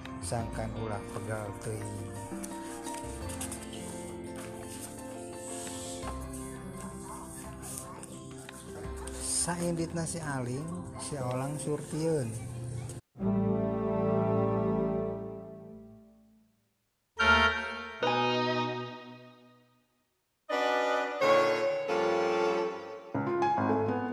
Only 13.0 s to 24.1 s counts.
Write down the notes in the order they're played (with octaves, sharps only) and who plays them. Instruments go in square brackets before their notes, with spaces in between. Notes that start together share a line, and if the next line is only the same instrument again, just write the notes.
[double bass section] A1 G3 A3
[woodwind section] D#2 F6 [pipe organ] A3 A#4 G6
[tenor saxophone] B2 [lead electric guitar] D#4 [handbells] B4 G#5
[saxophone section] C#4 D4 F#4 B4 D5 D#5
A#2 D3 D#3 C#5
G2 F3 A#3 C#4 A4
[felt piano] C#2
F4
G#5
G#1
A3
B3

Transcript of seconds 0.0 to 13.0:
sangkan ulah pegal teuing. Sainditna si aling si olang surtieun